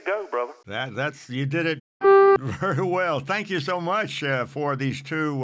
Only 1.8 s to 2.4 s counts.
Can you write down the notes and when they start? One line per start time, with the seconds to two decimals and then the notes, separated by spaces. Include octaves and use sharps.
2.03 G4